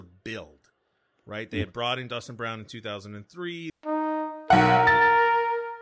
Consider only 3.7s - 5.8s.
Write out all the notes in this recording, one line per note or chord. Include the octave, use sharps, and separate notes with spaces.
D#4
B1 A#4 F#5
A6